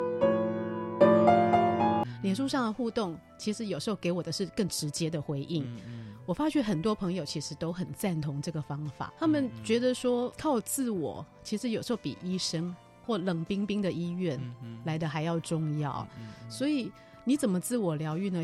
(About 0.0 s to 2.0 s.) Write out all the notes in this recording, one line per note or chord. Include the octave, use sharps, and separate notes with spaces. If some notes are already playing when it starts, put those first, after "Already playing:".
Already playing: A2 F3 B4
A2 F3 C#5
A2 F3 D5
F5
F5
A2 F3 G#5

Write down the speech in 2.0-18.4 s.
脸书上的互动其实有时候给我的是更直接的回应。我发觉很多朋友其实都很赞同这个方法，他们觉得说靠自我，其实有时候比医生或冷冰冰的医院来的还要重要。所以你怎么自我疗愈呢？